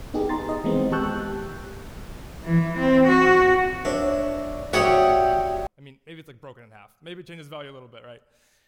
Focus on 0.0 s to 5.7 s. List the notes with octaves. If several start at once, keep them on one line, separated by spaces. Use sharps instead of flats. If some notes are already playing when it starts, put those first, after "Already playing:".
B3 D#4 G4 G#4
A#5 C6 A6
D#5
D#3 E3 G#3 B3 C4
G4 A5 C#6 E6 F#6 G6
E3
C4
F#4
D4 C#5 D5 E5
F#4 G4 C#5 D5 E5 F#5 G5 D#6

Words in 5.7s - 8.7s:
I mean, maybe it's like broken in half. Maybe it changes value a little bit, right?